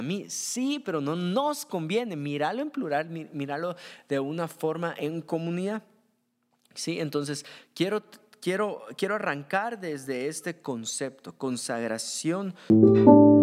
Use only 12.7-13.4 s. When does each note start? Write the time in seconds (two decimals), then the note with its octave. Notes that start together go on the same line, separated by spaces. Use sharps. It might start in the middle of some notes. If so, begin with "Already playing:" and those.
Already playing: A2
12.83 G4
13.07 D4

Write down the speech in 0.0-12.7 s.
mí, sí, pero no nos conviene. Míralo en plural, míralo de una forma en comunidad. ¿sí? Entonces, quiero, quiero, quiero arrancar desde este concepto, consagración